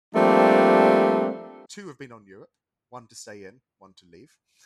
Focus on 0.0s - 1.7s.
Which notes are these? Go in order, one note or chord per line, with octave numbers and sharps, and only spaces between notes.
F3 G3 A3 A#3 C4 D4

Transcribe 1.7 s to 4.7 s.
Two have been on Europe, one to stay in, one to leave.